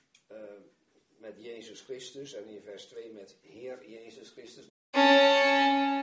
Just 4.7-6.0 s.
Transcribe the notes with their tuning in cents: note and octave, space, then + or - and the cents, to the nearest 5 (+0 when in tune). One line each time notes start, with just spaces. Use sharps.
C#4 +0 A5 +0